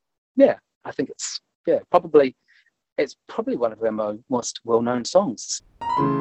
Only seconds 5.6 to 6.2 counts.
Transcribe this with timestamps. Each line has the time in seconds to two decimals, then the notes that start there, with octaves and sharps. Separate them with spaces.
5.81 A#5
5.89 B5
5.97 C#3 E3 A3 C6